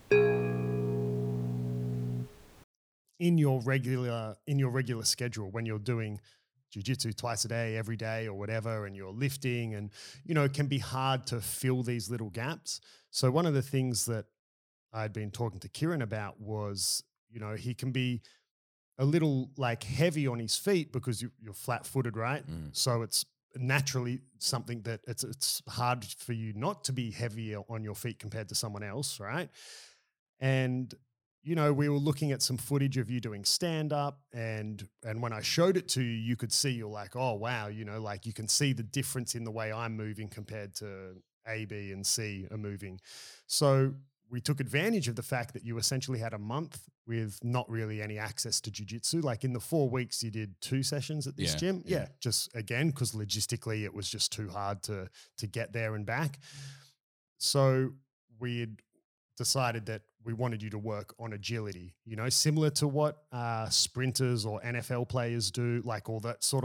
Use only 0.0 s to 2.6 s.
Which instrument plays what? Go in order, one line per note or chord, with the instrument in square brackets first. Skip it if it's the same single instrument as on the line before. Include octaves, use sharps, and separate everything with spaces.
[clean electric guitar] B1 [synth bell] G#4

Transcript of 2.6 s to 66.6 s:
in your regular in your regular schedule when you're doing jiu-jitsu twice a day every day or whatever and you're lifting and you know it can be hard to fill these little gaps so one of the things that i'd been talking to kieran about was you know he can be a little like heavy on his feet because you, you're flat-footed right Mm. so it's naturally something that it's it's hard for you not to be heavier on your feet compared to someone else, right? And you know, we were looking at some footage of you doing stand up and and when I showed it to you, you could see you're like, "Oh, wow, you know, like you can see the difference in the way I'm moving compared to A, B and C are moving." So, we took advantage of the fact that you essentially had a month with not really any access to jujitsu. Like in the four weeks, you did two sessions at this Yeah, gym. yeah. Yeah, just again because logistically it was just too hard to to get there and back. So we had decided that we wanted you to work on agility. You know, similar to what uh, sprinters or NFL players do, like all that sort